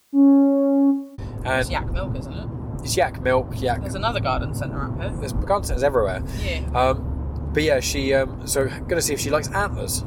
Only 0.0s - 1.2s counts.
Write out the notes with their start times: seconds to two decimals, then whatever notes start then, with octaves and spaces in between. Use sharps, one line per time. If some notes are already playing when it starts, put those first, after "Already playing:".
0.13 C#4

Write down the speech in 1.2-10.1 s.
and It's yak milk, isn't it? it's yak milk, yak. There's another garden centre up here. There's garden centers everywhere. Yeah. Um, but yeah, she. Um, so going to see if she likes antlers.